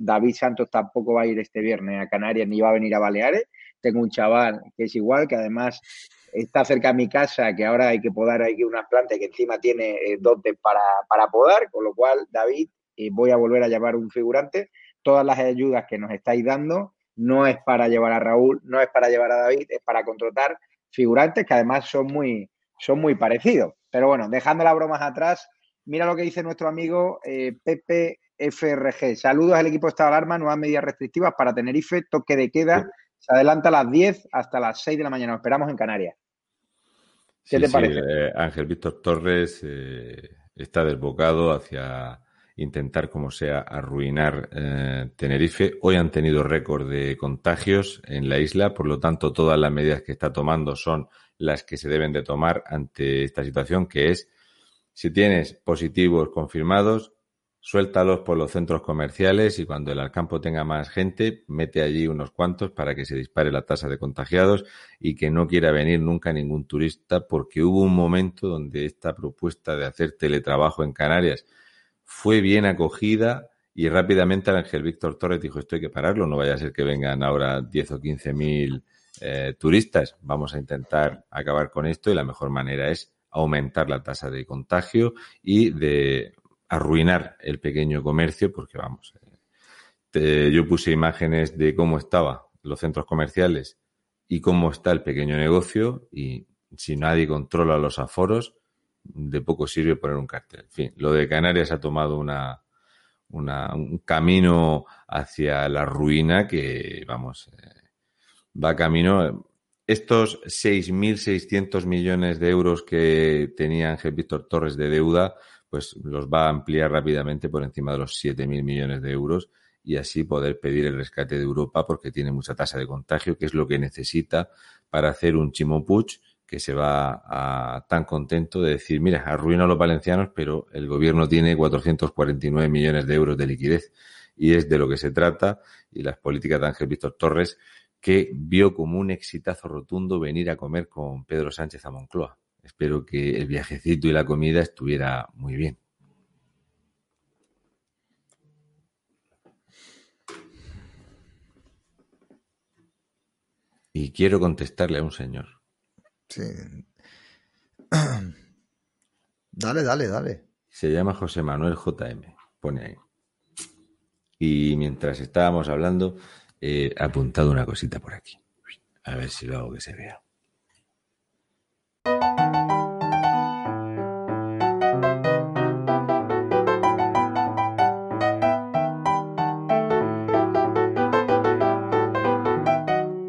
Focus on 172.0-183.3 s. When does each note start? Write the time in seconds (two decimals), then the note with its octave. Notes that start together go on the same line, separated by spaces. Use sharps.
172.06 B3 B4 D#5
172.21 F#5 A5
172.38 D#3 F#5 A5
172.53 F#5 A5
172.69 G3 G5 B5
173.01 D#3 A5
173.12 G5
173.23 F#5 A5
173.33 B3
173.65 A2
173.97 G3
174.28 A2
174.60 F#3 F#5 A5
174.81 D#5 F#5
174.93 C3
175.03 C5 E5
175.24 D#3 B4 D#5
175.55 C3 D#4 F#4
175.87 B3 E4 G4
176.09 E4 G4
176.20 A2
176.29 F#4 A4
176.51 F#3 G4 B4
176.67 A4 C5
176.83 A2 G5 B5
176.98 F#5 A5
177.15 B3 G5 B5
177.36 F#5 A5
177.46 A2
177.57 G5 B5
177.78 G3 F#5 A5
178.11 A2
178.21 D#5 F#5
178.42 B3 E5 G5
178.74 D#3 E5 G5
179.06 G3 G5 B5
179.38 D#3 F#5 A5
179.69 A3 E5 G5
179.90 F#4 A4
180.01 A2
180.28 A4
180.33 F#3 E4 G4
180.54 E4 G4
180.64 A2
180.76 F#4 A4
180.96 B3 G4 B4
181.13 A4 C5
181.28 A2 G4 B4
181.44 F#4 A4
181.60 G3 E4 G4
181.92 A2 F#4 A4
182.15 C5
182.24 B3 G4 B4
182.45 F#4 A4
182.56 D#3
182.66 E5 G5
182.87 F#3 D#5 F#5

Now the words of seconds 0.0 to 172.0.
David Santos tampoco va a ir este viernes a Canarias ni va a venir a Baleares. Tengo un chaval que es igual, que además está cerca de mi casa, que ahora hay que podar aquí unas plantas que encima tiene eh, dotes para, para podar, con lo cual, David, eh, voy a volver a llamar un figurante. Todas las ayudas que nos estáis dando no es para llevar a Raúl, no es para llevar a David, es para contratar figurantes que además son muy, son muy parecidos. Pero bueno, dejando las bromas atrás, mira lo que dice nuestro amigo eh, Pepe FRG. Saludos al equipo de estado de alarma, nuevas medidas restrictivas para Tenerife, toque de queda. Se adelanta a las 10 hasta las 6 de la mañana. Nos esperamos en Canarias. ¿Qué sí, te parece? Sí, eh, Ángel Víctor Torres eh, está desbocado hacia intentar, como sea, arruinar eh, Tenerife. Hoy han tenido récord de contagios en la isla, por lo tanto, todas las medidas que está tomando son las que se deben de tomar ante esta situación, que es, si tienes positivos confirmados, suéltalos por los centros comerciales y cuando el Alcampo tenga más gente, mete allí unos cuantos para que se dispare la tasa de contagiados y que no quiera venir nunca ningún turista porque hubo un momento donde esta propuesta de hacer teletrabajo en Canarias fue bien acogida y rápidamente Ángel Víctor Torres dijo esto hay que pararlo, no vaya a ser que vengan ahora 10 o 15 mil eh, turistas, vamos a intentar acabar con esto y la mejor manera es aumentar la tasa de contagio y de arruinar el pequeño comercio porque vamos, eh, te, yo puse imágenes de cómo estaba los centros comerciales y cómo está el pequeño negocio y si nadie controla los aforos, de poco sirve poner un cartel. En fin, lo de Canarias ha tomado una, un camino hacia la ruina que, vamos, eh, va camino. estos 6.600 millones de euros que tenía Ángel Víctor Torres de deuda, pues los va a ampliar rápidamente por encima de los 7.000 millones de euros y así poder pedir el rescate de Europa porque tiene mucha tasa de contagio, que es lo que necesita para hacer un chimopuch que se va tan contento de decir, mira, arruino a los valencianos, pero el gobierno tiene 449 millones de euros de liquidez. Y es de lo que se trata y las políticas de Ángel Víctor Torres, que vio como un exitazo rotundo venir a comer con Pedro Sánchez a Moncloa. Espero que el viajecito y la comida estuviera muy bien. Y quiero contestarle a un señor. Sí. Dale, dale, dale. Se llama José Manuel JM. Pone ahí. Y mientras estábamos hablando, he apuntado una cosita por aquí. A ver si lo hago que se vea.